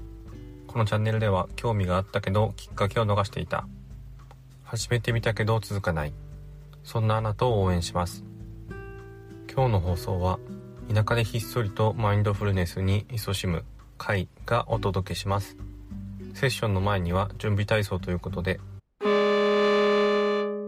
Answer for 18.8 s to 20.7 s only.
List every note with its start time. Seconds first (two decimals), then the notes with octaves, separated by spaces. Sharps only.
19.02 G#3 D5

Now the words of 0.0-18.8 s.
このチャンネルでは興味があったけどきっかけを逃していた。始めてみたけど続かない。そんなあなたを応援します。今日の放送は田舎でひっそりとマインドフルネスに勤しむ会がお届けします。セッションの前には準備体操ということで